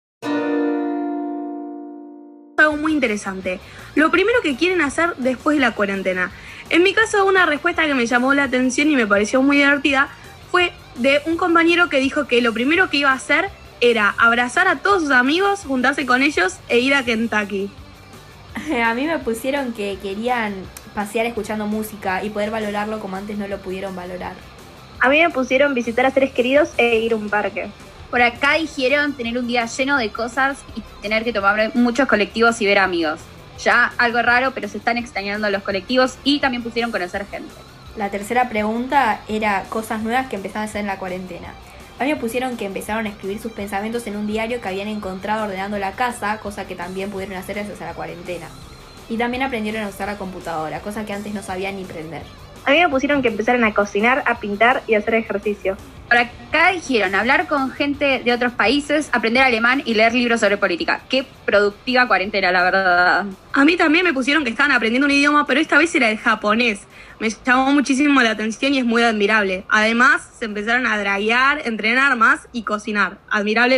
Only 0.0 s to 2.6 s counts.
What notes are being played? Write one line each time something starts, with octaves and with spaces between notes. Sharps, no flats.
A#3 B3 D4 F4 D#5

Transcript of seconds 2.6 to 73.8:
algo muy interesante. Lo primero que quieren hacer después de la cuarentena. En mi caso, una respuesta que me llamó la atención y me pareció muy divertida fue de un compañero que dijo que lo primero que iba a hacer era abrazar a todos sus amigos, juntarse con ellos e ir a Kentucky. A mí me pusieron que querían pasear escuchando música y poder valorarlo como antes no lo pudieron valorar. A mí me pusieron visitar a seres queridos e ir a un parque. Por acá dijeron tener un día lleno de cosas y tener que tomar muchos colectivos y ver amigos. Ya algo raro, pero se están extrañando los colectivos y también pusieron conocer gente. La tercera pregunta era cosas nuevas que empezaron a hacer en la cuarentena. A mí me pusieron que empezaron a escribir sus pensamientos en un diario que habían encontrado ordenando la casa, cosa que también pudieron hacer gracias a la cuarentena. Y también aprendieron a usar la computadora, cosa que antes no sabían ni prender. A mí me pusieron que empezaran a cocinar, a pintar y a hacer ejercicio. Por acá dijeron hablar con gente de otros países, aprender alemán y leer libros sobre política. Qué productiva cuarentena, la verdad. A mí también me pusieron que estaban aprendiendo un idioma, pero esta vez era el japonés. Me llamó muchísimo la atención y es muy admirable. Además, se empezaron a draguear, entrenar más y cocinar. Admirable,